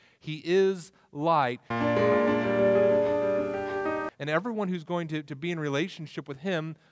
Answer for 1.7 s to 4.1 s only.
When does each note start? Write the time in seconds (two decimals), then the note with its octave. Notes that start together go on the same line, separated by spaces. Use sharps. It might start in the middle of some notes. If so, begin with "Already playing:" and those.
Already playing: A#2
1.81 D4
1.97 G#3
2.12 A#2
2.28 D4
2.43 G3
2.59 G3
2.75 G#4
2.91 D4
3.06 D4
3.22 G3
3.38 D4
3.54 G4
3.70 G4
3.85 D#4